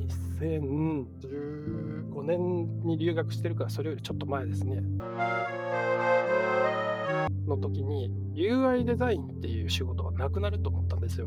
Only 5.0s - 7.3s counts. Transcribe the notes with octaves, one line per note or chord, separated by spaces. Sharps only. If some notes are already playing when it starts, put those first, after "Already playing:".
Already playing: A#2 F#3
F5
A#2 F3 C#5
C5
C5
A2 F#3 C5
D#5
D#3 F#3 C#5